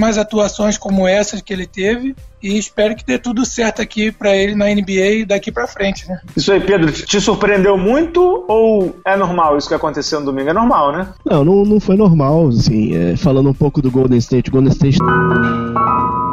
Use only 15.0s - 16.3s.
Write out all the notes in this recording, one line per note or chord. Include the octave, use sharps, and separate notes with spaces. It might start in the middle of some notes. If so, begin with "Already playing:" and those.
Already playing: E2 B2 A#3 B5 C#6 E6
D#6 F#6
A#2 A#3 D#6 F#6
C#6 E6
B5 D#6
B5 D#6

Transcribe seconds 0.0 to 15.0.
mais atuações como essas que ele teve e espero que dê tudo certo aqui para ele na NBA daqui para frente, né? Isso aí, Pedro, te surpreendeu muito ou é normal isso que aconteceu no domingo? É normal, né? Não, não, não foi normal, assim, é, falando um pouco do Golden State, o Golden State